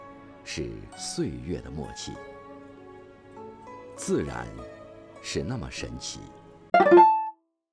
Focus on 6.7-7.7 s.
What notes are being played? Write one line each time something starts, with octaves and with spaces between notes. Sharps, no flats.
F5
G4
D5
F4
A5